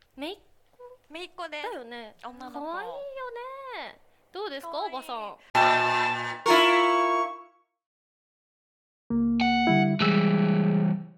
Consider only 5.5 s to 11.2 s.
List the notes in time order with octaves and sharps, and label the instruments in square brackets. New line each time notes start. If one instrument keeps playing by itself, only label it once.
[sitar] A#2 [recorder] A5
[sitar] E4 F4 A#4 [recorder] C#6
[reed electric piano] C#2 A#3
[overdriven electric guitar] F#5
[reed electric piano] D3 G3 E4
[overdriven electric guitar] E3 G3 [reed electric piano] G#3 G#4 E6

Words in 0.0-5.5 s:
めいっ姪っ子で。だよね。可愛いよねどうですかおばさん。